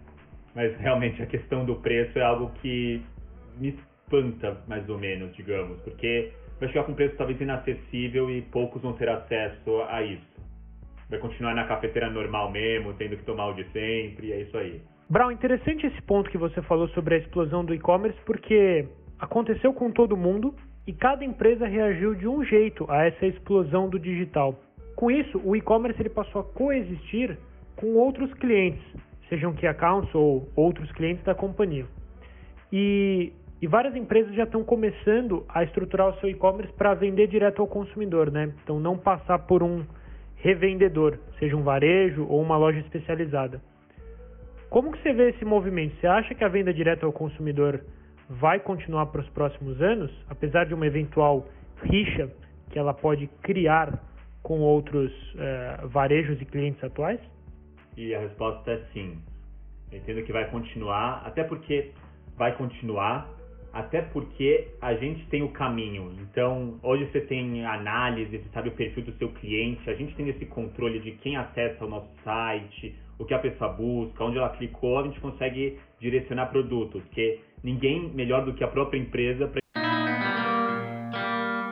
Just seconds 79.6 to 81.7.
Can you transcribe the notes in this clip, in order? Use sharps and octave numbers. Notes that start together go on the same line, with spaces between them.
A#2 D#4
E4
D#4
B3
G3 A#3
A#3
A#2
G3 A#3